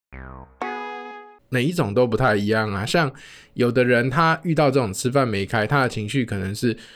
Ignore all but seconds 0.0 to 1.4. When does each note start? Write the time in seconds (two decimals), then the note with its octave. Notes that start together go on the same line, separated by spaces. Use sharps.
0.13 C2
0.62 B3 F#4 G#4